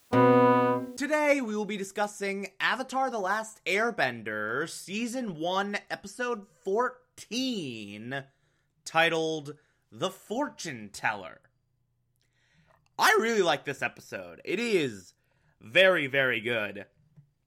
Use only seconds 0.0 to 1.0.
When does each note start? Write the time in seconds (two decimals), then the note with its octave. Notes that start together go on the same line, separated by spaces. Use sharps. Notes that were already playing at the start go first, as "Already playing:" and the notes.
0.13 B2 B3 C4 B4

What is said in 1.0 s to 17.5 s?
Today we will be discussing Avatar The Last Airbender, Season 1, Episode 14, titled The Fortune Teller. I really like this episode. It is very, very good.